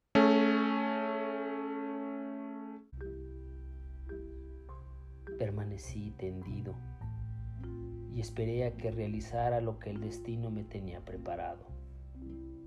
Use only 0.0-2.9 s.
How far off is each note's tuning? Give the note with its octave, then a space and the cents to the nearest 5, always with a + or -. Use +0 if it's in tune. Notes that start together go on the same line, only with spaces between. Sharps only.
A3 +0 C#4 +0 G#4 +35